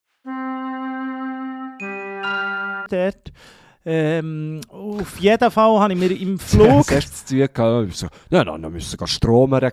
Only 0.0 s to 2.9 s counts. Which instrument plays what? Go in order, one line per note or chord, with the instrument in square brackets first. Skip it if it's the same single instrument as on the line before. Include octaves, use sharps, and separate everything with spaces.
[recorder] C4
[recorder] G3 [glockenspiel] D#7
[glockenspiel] B5 F6 F7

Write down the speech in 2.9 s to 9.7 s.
dort. Ähm, auf jeden Fall habe ich mir im Flug... Zuerst zu tun gehabt, ich so, ja, dann müssen wir stromern,